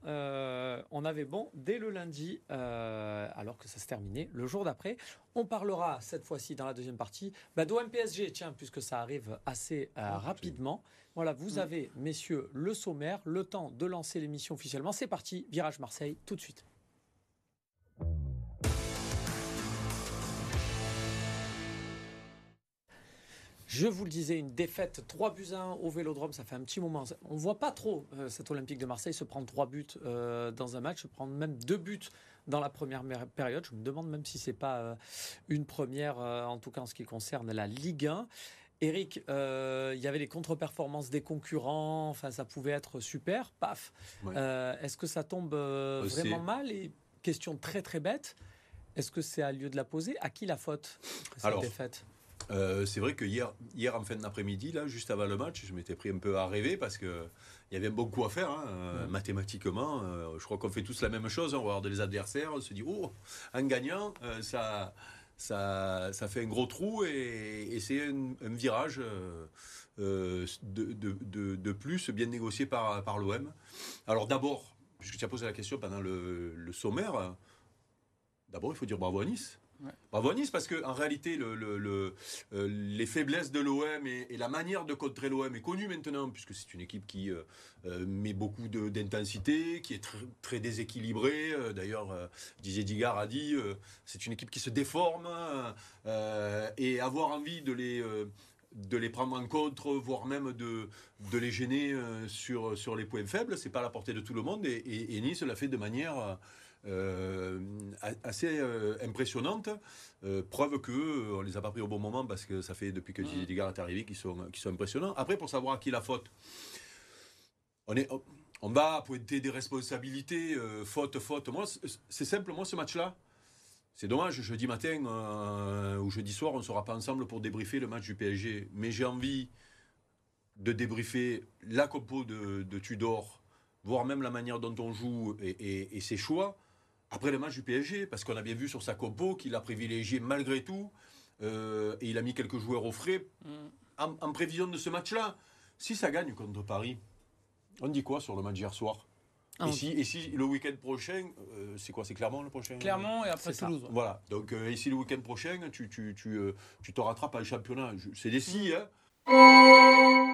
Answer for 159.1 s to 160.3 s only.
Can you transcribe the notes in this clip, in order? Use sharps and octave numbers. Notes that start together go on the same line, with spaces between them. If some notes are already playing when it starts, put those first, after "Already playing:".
C4 B5 C#7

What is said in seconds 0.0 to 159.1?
Euh, on avait bon dès le lundi, euh, alors que ça se terminait le jour d'après. On parlera cette fois-ci dans la deuxième partie bah, d'OM PSG, tiens, puisque ça arrive assez euh, rapidement. Voilà, vous Mm. avez, messieurs, le sommaire, le temps de lancer l'émission officiellement. C'est parti, Virage Marseille, tout de suite. Je vous le disais, une défaite 3 buts à 1 au Vélodrome, ça fait un petit moment. On ne voit pas trop euh, cet Olympique de Marseille se prendre 3 buts euh, dans un match, se prendre même 2 buts dans la première période. Je me demande même si c'est pas euh, une première, en tout cas en ce qui concerne la Ligue 1. Eric, euh, il y avait les contre-performances des concurrents, enfin ça pouvait être super, paf. Ouais. Euh, Est-ce que ça tombe euh, vraiment mal? Et question très très bête, est-ce que c'est à lieu de la poser? À qui la faute cette Alors, défaite? Euh, c'est vrai que hier, hier en fin d'après-midi, là, juste avant le match, je m'étais pris un peu à rêver parce que il y avait un bon coup à faire, hein, euh, mathématiquement. euh, je crois qu'on fait tous la même chose. On regarde les adversaires, on se dit oh, en gagnant, euh, ça, ça, ça fait un gros trou et, et c'est un, un virage de, de, de, de plus bien négocié par, par l'OM. Alors d'abord, puisque tu as posé la question pendant le, le sommaire, d'abord il faut dire bravo à Nice. Ouais. Bravo Nice parce que en réalité euh, les faiblesses de l'OM et, la manière de contrer l'OM est connue maintenant puisque c'est une équipe qui euh, euh, met beaucoup d'intensité, qui est tr- très déséquilibrée. D'ailleurs, euh, Didier Digard a dit c'est une équipe qui se déforme et avoir envie de les prendre en compte, voire même de, les gêner sur, sur les points faibles, c'est pas à la portée de tout le monde et, et- et Nice l'a fait de manière euh, assez euh, impressionnante. Euh, preuve que euh, on les a pas pris au bon moment parce que ça fait depuis que Didier Digard est arrivé qu'ils sont, impressionnants. Après, pour savoir à qui la faute, on est, on va pointer des responsabilités, faute, faute. Moi, c'est- c'est simple, moi, ce match-là, c'est dommage, jeudi matin euh, ou jeudi soir, on ne sera pas ensemble pour débriefer le match du PSG. Mais j'ai envie de débriefer la compo de, de Tudor, voire même la manière dont on joue et, et- et ses choix, après le match du PSG. Parce qu'on a bien vu sur sa compo qu'il a privilégié malgré tout, euh, et il a mis quelques joueurs au frais en, en prévision de ce match-là. Si ça gagne contre Paris, on dit quoi sur le match d'hier soir? Ah, et, si, et si le week-end prochain, euh, c'est quoi C'est Clermont le prochain? Clairement, et après ça. Toulouse. voilà, donc euh, ici le week-end prochain, tu, tu, tu, euh, tu te rattrapes à un championnat? C'est des si, hein,